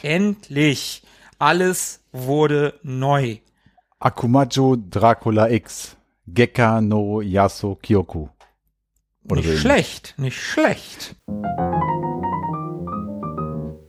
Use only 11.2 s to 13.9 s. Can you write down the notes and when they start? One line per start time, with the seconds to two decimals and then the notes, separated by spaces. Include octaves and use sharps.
11.28 G#2
11.44 F1 F5
11.58 F2 F#5
11.73 G#1 G#5
11.81 B5
11.88 F3 A#5
12.03 B3 A#5
12.18 F#2
12.23 A#5
12.32 D#3 B5
12.43 A#5
12.48 D#3
12.53 D6
12.63 F3
12.78 F2
12.87 D6
12.92 G#2 D#6
13.07 D4
13.22 D#2 D6
13.37 D#2 D#6
13.52 D2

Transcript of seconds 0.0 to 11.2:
endlich, alles wurde neu. Akumajo Dracula X, Gekka no Yaso Kyoku. Oder nicht so schlecht, nicht schlecht.